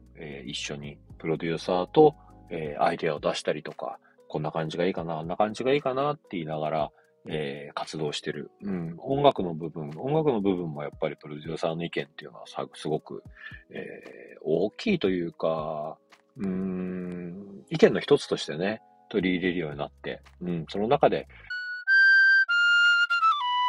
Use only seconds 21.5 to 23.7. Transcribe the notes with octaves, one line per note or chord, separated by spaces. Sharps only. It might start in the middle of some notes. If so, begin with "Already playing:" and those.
Already playing: F#6
G6
F6
F6
E6
D6
B5